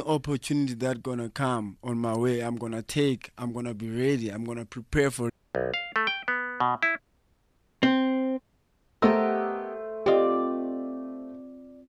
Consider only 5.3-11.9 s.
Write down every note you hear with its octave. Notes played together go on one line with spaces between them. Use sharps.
B1
F5
A3
G5
B3
B2
E4
C4
A3 B3 G4 A#4 C5 D#5 E6
C4 F4 G4 D5 D#5